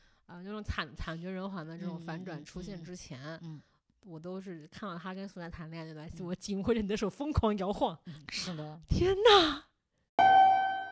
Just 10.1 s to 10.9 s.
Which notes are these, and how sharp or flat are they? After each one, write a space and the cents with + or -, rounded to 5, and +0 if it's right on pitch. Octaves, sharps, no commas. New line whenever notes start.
G5 -40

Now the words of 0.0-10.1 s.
啊、呃、那种惨惨绝人寰的这种反转出现嗯之前，嗯我都是看到他跟苏珊谈恋爱那段戏，我紧握着你的手疯狂摇晃，嗯是的， 天呐！